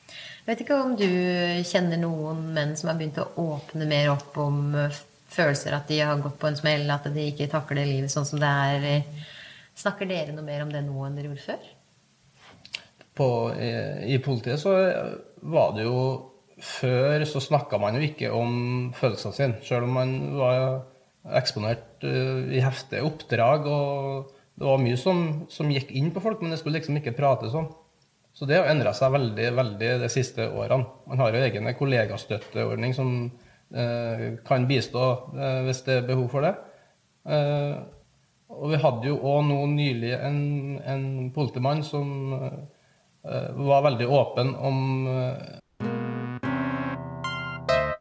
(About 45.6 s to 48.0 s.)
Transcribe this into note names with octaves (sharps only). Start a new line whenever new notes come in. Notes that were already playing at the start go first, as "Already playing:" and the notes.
B2 G#3 A#3
E2 C3 C4 C#4
C6 F6
D2 C5 D#5 E5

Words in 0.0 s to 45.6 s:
Jeg vet ikke om du kjenner noen menn som har begynt å åpne mer opp om eh, følelser, at de har gått på en smell, at de ikke takler livet sånn som det er. Snakker dere noe mer om det nå enn dere gjorde før? På, i, I politiet så var det jo Før så snakka man jo ikke om følelsene sine, sjøl om man var eksponert uh, i heftige oppdrag. og Det var mye som, som, gikk inn på folk, men det skulle liksom ikke prates om. Så det har endra seg veldig veldig de siste årene. Man har jo egen kollegastøtteordning som kan bistå uh, hvis det er behov for det. Og vi hadde jo òg nå nylig en, en politimann som uh, var veldig åpen om uh,